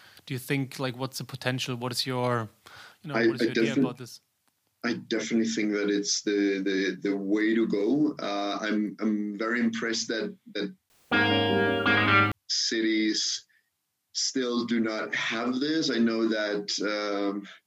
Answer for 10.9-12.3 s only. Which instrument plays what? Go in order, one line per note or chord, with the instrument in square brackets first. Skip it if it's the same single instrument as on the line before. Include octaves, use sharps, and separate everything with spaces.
[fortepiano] G#2 [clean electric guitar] A#3
[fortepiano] C#4
G3
C#4
[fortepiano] G#2 [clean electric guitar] A#3
[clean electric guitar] G#3
[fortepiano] G#2 [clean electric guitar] G3